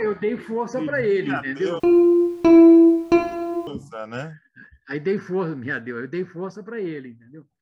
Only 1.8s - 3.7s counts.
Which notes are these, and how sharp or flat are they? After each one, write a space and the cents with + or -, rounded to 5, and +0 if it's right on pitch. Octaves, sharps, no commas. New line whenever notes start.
F4 -15
E4 +15
F4 -40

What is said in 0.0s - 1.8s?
eu dei força para ele, minha entendeu?